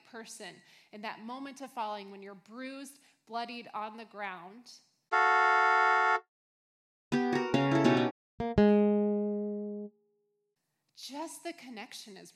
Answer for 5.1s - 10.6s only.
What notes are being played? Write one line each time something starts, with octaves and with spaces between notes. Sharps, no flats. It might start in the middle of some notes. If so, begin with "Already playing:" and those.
F#4 A4 F5
B3 G4
F#4 A#4
C#3 C#4 A#4 F5
E4 A4
B2 C#4 D#4 G4
C#4
A#3
G#3